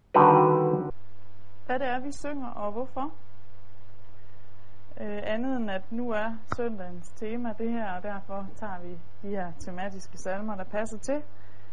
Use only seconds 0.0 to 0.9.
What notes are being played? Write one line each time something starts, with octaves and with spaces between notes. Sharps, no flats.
D3 D#3 G3 F#4 G4 B4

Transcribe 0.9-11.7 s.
hvad det er, vi synger og hvorfor, øh, andet end at nu er søndagens tema det her, og derfor tager vi de her tematiske salmer, der passer til.